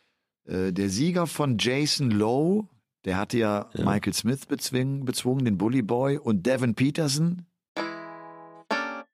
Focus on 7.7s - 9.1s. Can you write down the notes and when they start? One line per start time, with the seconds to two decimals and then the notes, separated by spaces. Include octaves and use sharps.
7.77 E3 G#3 E4
8.71 A#3 C#4 D4 G4 A4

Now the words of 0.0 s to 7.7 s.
Äh, der Sieger von Jason Lowe, der hatte ja, Ja. Michael Smith bezwingen, bezwungen, den Bully Boy, und Devin Peterson.